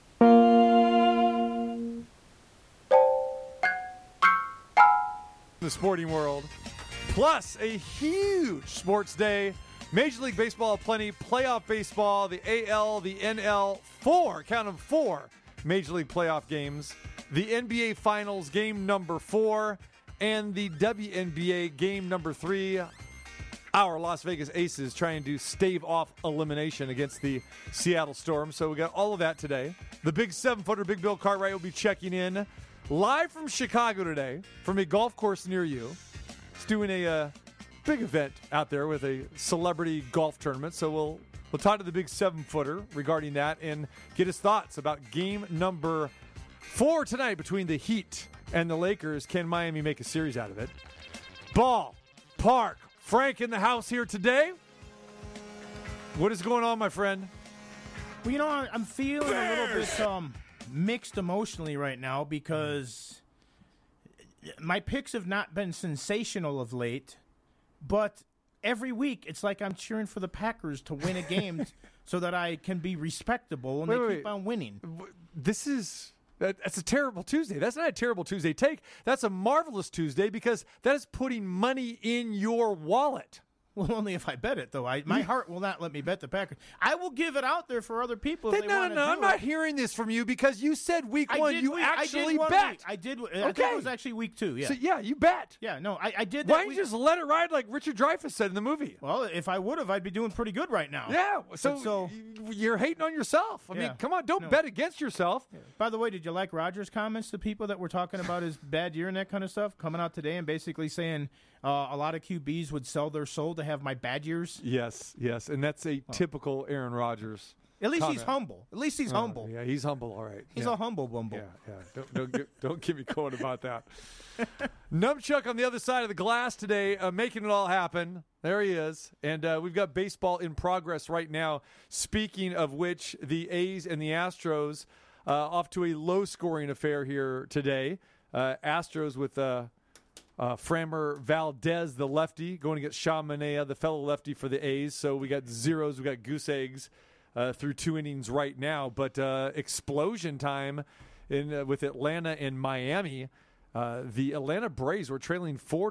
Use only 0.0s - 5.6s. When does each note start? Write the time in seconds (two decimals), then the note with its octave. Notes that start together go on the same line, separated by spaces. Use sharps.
0.21 A#3 F4 A#4 F5
2.91 C5 D5 G5 A5
3.63 F#5 F#6 G#6
4.22 C#6 E6 F6 G6 C7 C#7
4.77 F#5 G#5 A#5 B5 E6 F6